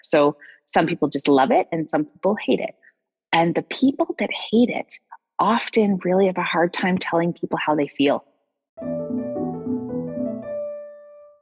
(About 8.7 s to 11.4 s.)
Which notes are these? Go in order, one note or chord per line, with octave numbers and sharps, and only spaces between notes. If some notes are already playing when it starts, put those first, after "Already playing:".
E5
E2 D5
A4
B2 A3
D5
E2 F#4
A4
B2 A3
A4
E2 B4
D5
B2 A3
E5
D5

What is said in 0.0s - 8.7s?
So some people just love it, and some people hate it. And the people that hate it often really have a hard time telling people how they feel.